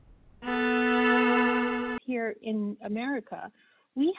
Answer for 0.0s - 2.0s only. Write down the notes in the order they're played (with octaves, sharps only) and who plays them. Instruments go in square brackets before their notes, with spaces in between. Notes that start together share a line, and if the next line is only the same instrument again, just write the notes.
[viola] B3 A4